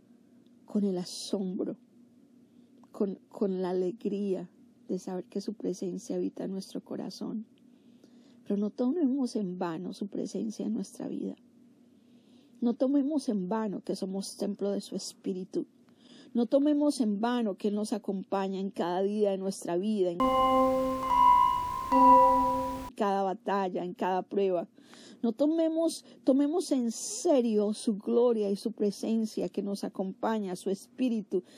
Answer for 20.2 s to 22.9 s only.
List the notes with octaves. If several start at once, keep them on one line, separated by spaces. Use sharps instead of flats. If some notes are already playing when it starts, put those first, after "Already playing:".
Already playing: C4 C6
C6
B5
C6
C4 B5